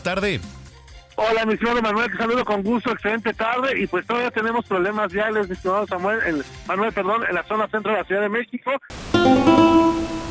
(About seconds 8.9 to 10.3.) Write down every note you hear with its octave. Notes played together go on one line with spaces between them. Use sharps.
F4
C4
C#4
E4
E4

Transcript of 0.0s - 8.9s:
tarde. Hola, mi señor Manuel, te saludo con gusto, excelente tarde. Y pues todavía tenemos problemas viales, mi estimado Samuel, Manuel, perdón, en la zona centro de la Ciudad de México.